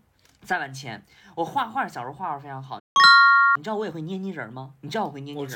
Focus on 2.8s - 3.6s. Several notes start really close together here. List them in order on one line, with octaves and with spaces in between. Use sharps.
C#6 A#6 F6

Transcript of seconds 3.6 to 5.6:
你知道我也会捏泥人吗？你知道我会捏泥人吗？